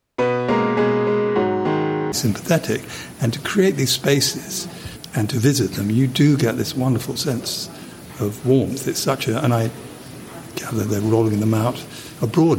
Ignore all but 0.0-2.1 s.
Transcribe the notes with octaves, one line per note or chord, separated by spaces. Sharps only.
B2 B3 B4
G#3 A#3 A#4
B2 G#3 G#4
G#3
G#2 F#3 F#4
D#3 G#3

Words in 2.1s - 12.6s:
sympathetic. And to create these spaces and to visit them, you do get this wonderful sense of warmth. It's such a, and I gather they're rolling them out abroad